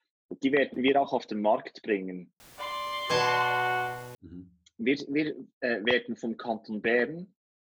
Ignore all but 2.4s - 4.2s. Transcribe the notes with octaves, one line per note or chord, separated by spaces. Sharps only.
D5 C6
B2 F#4 G#5 A5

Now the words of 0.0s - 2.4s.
die werden wir auch auf den Markt bringen.